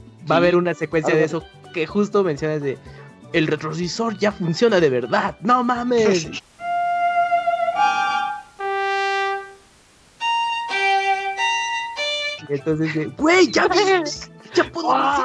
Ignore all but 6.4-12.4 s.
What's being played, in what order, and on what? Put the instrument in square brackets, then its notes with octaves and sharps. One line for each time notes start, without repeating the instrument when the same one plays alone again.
[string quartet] F5
G5 G#5 D6 F6 G6
[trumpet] G4
[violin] A#5
G4 G5
A#5 B6
D5